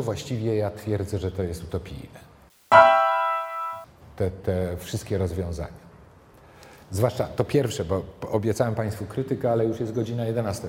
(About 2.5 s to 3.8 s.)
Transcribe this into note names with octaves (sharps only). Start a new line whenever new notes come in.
E5 G5 B5 C#6 F6